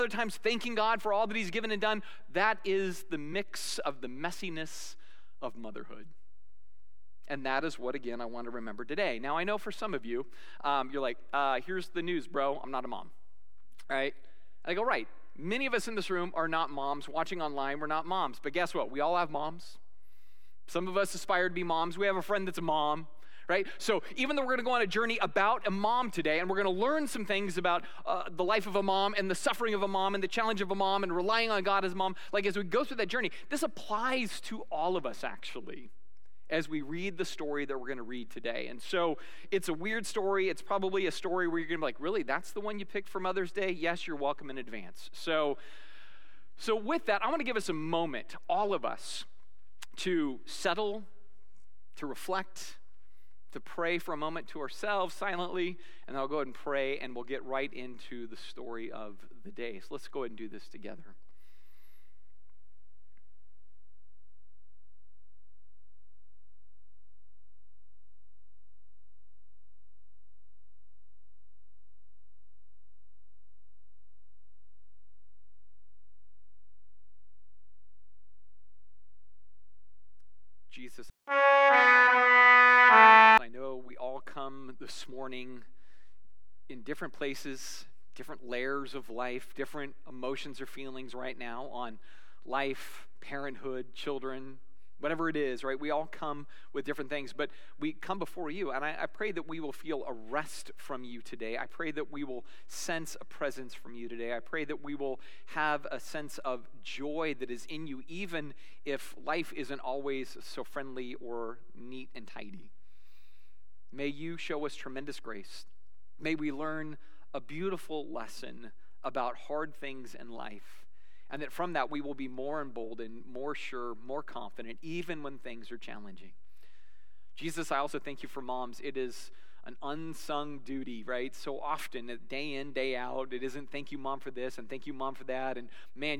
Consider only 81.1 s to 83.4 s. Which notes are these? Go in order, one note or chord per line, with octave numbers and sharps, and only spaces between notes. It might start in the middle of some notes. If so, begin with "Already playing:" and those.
C#4
B3
B3
A3